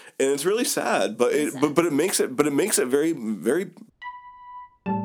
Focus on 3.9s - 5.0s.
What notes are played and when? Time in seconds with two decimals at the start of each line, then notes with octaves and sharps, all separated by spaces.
4.02 B5
4.86 A2 G3 A5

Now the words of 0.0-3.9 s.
and it's really sad. But it but, but it makes it but it makes it very very